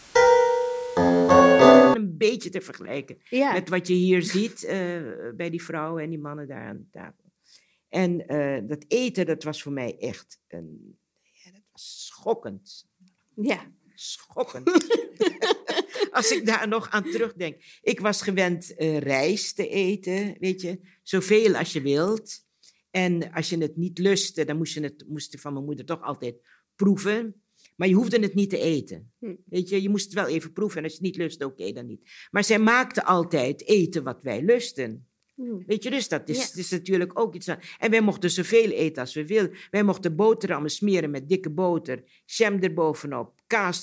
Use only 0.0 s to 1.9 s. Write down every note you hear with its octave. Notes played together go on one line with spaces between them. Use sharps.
A#4 B4 G5
F2
F2 C#5 F#5
C3 B3 D4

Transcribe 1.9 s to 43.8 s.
een beetje te vergelijken ja. met wat je hier ziet uh, bij die vrouwen en die mannen daar aan de tafel. En uh, dat eten, dat was voor mij echt een, ja, dat was schokkend. Ja. Schokkend. Als ik daar nog aan terugdenk. Ik was gewend uh, rijst te eten, weet je, zoveel als je wilt. En als je het niet lustte, dan moest je het moest van mijn moeder toch altijd proeven. Maar je hoefde het niet te eten. Hm. Weet je, je moest het wel even proeven. En als je het niet lustte, oké, okay, dan niet. Maar zij maakte altijd eten wat wij lusten. Weet je, dus dat is, ja. is natuurlijk ook iets aan. En wij mochten zoveel eten als we wilden. Wij mochten boterhammen smeren met dikke boter, jam erbovenop, kaas